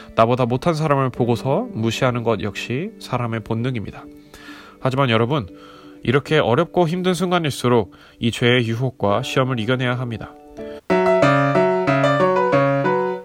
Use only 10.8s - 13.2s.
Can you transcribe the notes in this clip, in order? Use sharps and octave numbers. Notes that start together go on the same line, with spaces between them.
F#3 E5
E5
C#3 D5
F#3 E5
C#3 E5
D5
F#3 C#5
B4
C#3 C#5
F#3 B4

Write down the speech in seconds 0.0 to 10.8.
나보다 못한 사람을 보고서 무시하는 것 역시 사람의 본능입니다. 하지만 여러분, 이렇게 어렵고 힘든 순간일수록 이 죄의 유혹과 시험을 이겨내야 합니다.